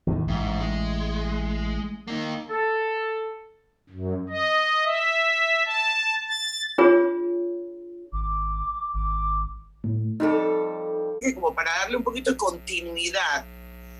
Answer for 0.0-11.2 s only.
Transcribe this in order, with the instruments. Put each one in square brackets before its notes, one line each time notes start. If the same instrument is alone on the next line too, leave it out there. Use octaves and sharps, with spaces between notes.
[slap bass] E2 A2 D#3
[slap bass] A1 [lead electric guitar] G#2
[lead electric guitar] G#3
A#3 D#4
[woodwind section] A4
[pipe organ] F#2
D#5
E5
A5
A6
[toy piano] D4 F4 G#4 C#5
[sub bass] G#1 [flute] D6
[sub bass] G#1 [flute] D6
[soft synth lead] A2
[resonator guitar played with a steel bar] F2 G3 A4 [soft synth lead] D#4